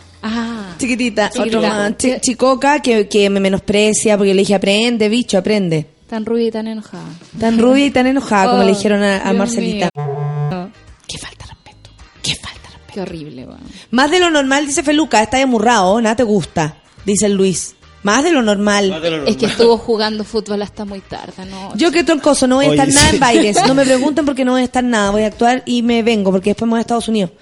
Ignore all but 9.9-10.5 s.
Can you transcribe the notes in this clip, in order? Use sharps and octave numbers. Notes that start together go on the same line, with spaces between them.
D3
C#3
D3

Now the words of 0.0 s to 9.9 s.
ah, Chiquitita. Chiquitita. Otro más. Chi- chicoca que, que me menosprecia porque le dije, aprende, bicho, aprende. tan rubia y tan enojada. Tan rubia y tan enojada como Oh, le dijeron a, Marcelita.